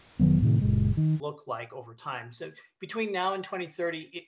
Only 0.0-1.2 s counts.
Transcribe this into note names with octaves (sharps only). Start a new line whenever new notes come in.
F1 D#3 F#3 B3
A2 C3 D#3
F#1 A#2 G#3
D#3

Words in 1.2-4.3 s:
look like over time. So between now and 2030, it